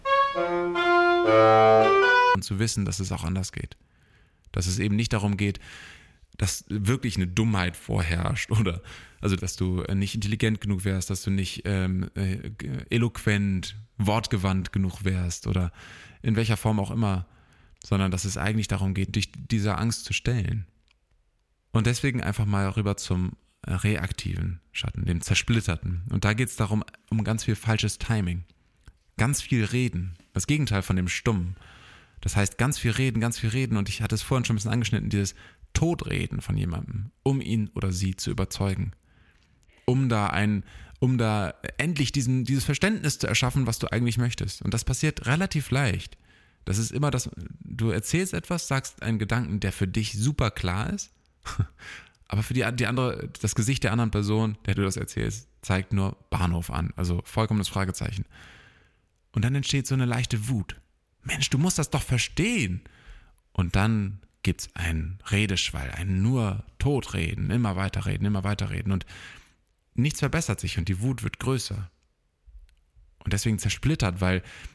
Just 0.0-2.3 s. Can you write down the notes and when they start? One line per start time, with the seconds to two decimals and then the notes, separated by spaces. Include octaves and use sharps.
0.05 C#5
0.36 F3
0.75 F4
1.25 A2
1.80 G4
2.02 B4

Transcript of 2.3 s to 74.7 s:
und zu wissen, dass es auch anders geht. Dass es eben nicht darum geht, dass wirklich eine Dummheit vorherrscht oder also dass du nicht intelligent genug wärst, dass du nicht ähm, äh, eloquent, wortgewandt genug wärst oder in welcher Form auch immer, sondern dass es eigentlich darum geht, dich dieser Angst zu stellen. Und deswegen einfach mal rüber zum reaktiven Schatten, dem zersplitterten. Und da geht es darum, um ganz viel falsches Timing. Ganz viel reden. Das Gegenteil von dem Stummen. Das heißt, ganz viel reden, ganz viel reden. Und ich hatte es vorhin schon ein bisschen angeschnitten, dieses Todreden von jemandem, um ihn oder sie zu überzeugen. Um da ein, um da endlich diesen, dieses Verständnis zu erschaffen, was du eigentlich möchtest. Und das passiert relativ leicht. Das ist immer das, du erzählst etwas, sagst einen Gedanken, der für dich super klar ist, aber für die, die andere, das Gesicht der anderen Person, der du das erzählst, zeigt nur Bahnhof an. Also vollkommenes Fragezeichen. Und dann entsteht so eine leichte Wut. Mensch, du musst das doch verstehen. Und dann gibt es einen Redeschwall, ein nur Totreden, immer weiterreden, immer weiterreden und nichts verbessert sich und die Wut wird größer. Und deswegen zersplittert, weil